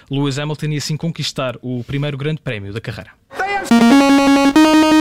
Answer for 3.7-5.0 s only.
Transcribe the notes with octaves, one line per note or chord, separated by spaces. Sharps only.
A#3
A#3
C#4
D#4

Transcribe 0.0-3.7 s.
Lewis Hamilton e assim conquistar o primeiro Grande Prémio da carreira.